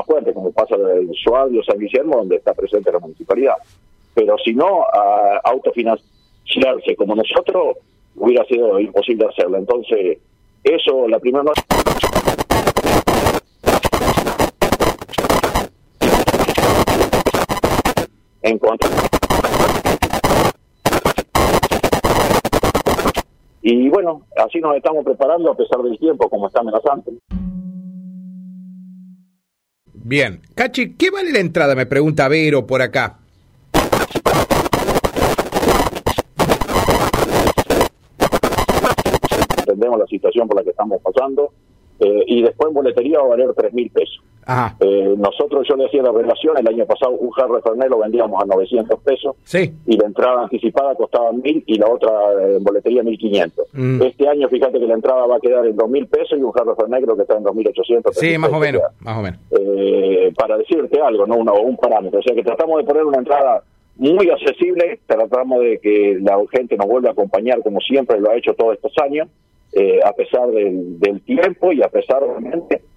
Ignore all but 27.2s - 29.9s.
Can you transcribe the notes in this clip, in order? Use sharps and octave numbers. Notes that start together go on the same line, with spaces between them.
F3 F#3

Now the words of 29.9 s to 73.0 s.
Bien. Cachi, ¿qué vale la entrada? Me pregunta Vero por acá. Entendemos la situación por la que estamos pasando eh, y después en boletería va a valer tres mil pesos. Eh, nosotros, yo le hacía la relación, el año pasado un jarro de lo vendíamos a 900 pesos sí. y la entrada anticipada costaba mil y la otra eh, en boletería 1500. Mm. Este año, fíjate que la entrada va a quedar en dos mil pesos y un jarro de negro que está en 2800 pesos. Sí, más o menos, más o menos. para decirte algo, no un parámetro. O sea que tratamos de poner una entrada muy accesible, tratamos de que la gente nos vuelva a acompañar como siempre lo ha hecho todos estos años eh, a pesar del, tiempo y a pesar obviamente